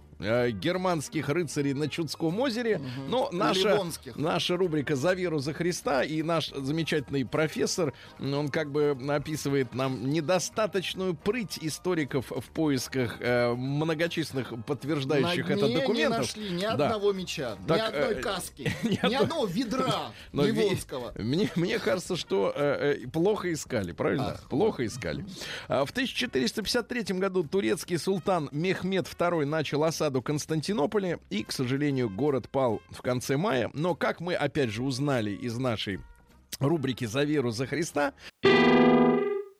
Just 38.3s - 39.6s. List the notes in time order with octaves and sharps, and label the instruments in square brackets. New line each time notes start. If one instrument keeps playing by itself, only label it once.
[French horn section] E3 A#3 B3 [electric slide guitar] G4 G#4